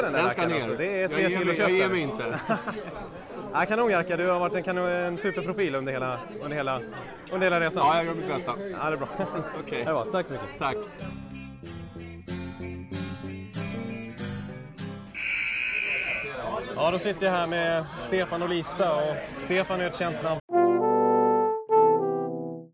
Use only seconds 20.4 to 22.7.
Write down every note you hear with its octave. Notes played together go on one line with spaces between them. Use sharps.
B2 G3 B3 F4
A4
C3 E3 B3 A4
G4